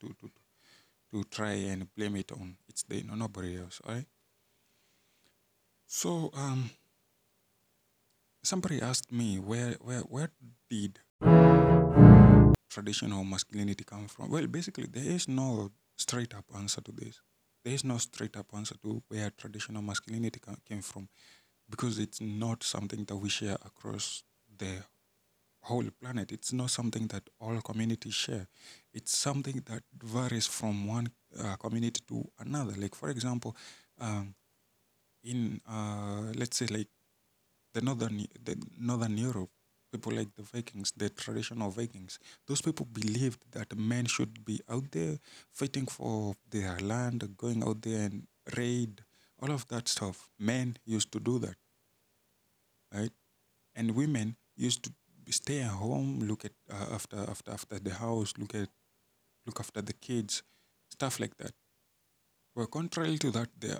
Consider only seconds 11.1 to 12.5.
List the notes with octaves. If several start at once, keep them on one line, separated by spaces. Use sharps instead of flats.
D#2 C#3 E3
C2 F#2 A#2 D3 F3 G#3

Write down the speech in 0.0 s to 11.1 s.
to to to try and blame it on. It's the no, nobody else, right? So um, somebody asked me where where where did